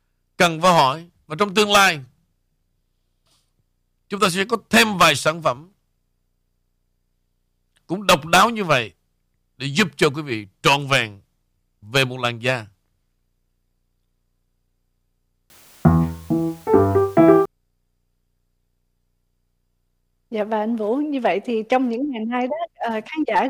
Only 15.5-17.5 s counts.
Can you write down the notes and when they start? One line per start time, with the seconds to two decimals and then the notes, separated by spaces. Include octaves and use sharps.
15.85 E2
16.30 E3
16.67 A4
16.73 G2 G4
16.95 G4
17.17 E3 E4
17.28 G4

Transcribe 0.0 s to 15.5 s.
Cần phải hỏi Và trong tương lai Chúng ta sẽ có thêm vài sản phẩm Cũng độc đáo như vậy Để giúp cho quý vị trọn vẹn Về một làn da